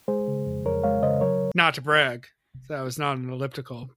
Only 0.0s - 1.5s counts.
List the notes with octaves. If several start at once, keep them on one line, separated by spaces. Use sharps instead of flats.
G#3 G#4 C5
C#3
F2
F2 A#4 C#5
G#3 C#5 F5
C#3 C5 D#5
F#3 A#4 C#5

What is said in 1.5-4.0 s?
Not to brag, so I was not an elliptical.